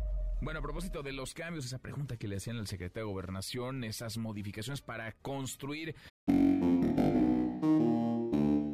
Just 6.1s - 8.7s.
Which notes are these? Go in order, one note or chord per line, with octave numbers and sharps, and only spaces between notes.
F#1
F2
D#1
G1
B1
D#3
A#2
D2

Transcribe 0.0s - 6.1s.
Bueno, a propósito de los cambios, esa pregunta que le hacían al secretario de Gobernación, esas modificaciones para construir